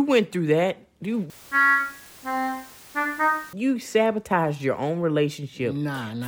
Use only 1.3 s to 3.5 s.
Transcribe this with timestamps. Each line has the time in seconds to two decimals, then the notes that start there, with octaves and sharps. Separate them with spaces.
1.53 C#4
2.25 C4
2.96 D4
3.20 D#4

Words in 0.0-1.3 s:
went through that you